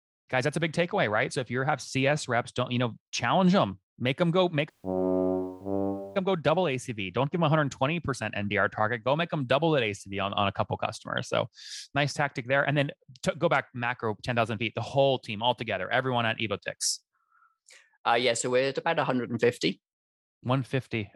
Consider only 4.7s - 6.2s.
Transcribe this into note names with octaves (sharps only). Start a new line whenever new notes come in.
F#2
G2